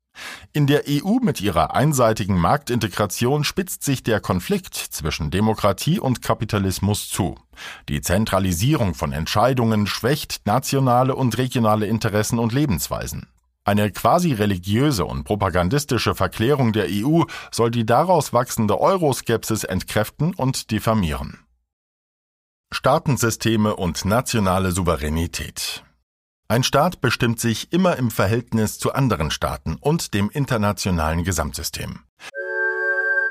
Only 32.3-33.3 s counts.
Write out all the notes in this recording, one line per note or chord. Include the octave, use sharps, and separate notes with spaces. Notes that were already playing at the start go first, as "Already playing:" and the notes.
F#4 A4 C#5 G6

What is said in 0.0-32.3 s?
In der EU mit ihrer einseitigen Marktintegration spitzt sich der Konflikt zwischen Demokratie und Kapitalismus zu. Die Zentralisierung von Entscheidungen schwächt nationale und regionale Interessen und Lebensweisen. Eine quasi religiöse und propagandistische Verklärung der EU soll die daraus wachsende Euroskepsis entkräften und diffamieren. Staatensysteme und nationale Souveränität Ein Staat bestimmt sich immer im Verhältnis zu anderen Staaten und dem internationalen Gesamtsystem.